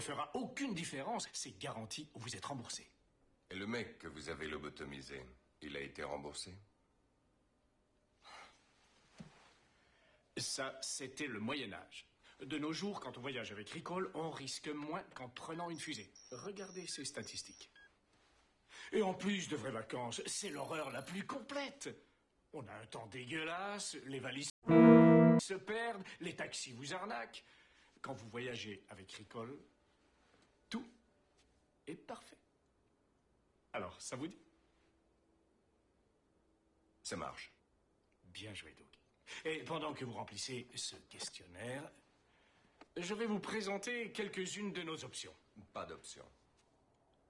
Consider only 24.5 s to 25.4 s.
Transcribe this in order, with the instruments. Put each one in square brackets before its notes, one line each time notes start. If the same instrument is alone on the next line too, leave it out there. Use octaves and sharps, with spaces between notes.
[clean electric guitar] E3 E4 [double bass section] A#3